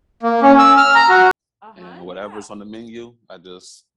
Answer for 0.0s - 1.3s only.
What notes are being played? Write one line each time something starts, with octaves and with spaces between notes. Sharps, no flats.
A#3
C#4
E6
F6
A#5
F#4